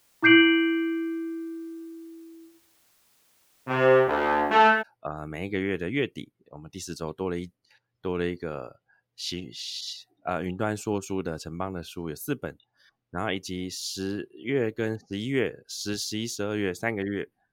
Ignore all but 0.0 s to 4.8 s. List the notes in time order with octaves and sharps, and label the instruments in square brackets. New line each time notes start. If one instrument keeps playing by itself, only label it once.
[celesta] E4 D6 G6 C7 D7 F#7
[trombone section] C3
D2
A3